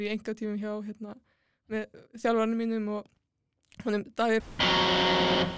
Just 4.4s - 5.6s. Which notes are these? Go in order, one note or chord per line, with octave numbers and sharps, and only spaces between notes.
F2 F#3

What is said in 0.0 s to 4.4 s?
ég enga tímum hjá hérna, með þjálfarnir mínum og honum Davíð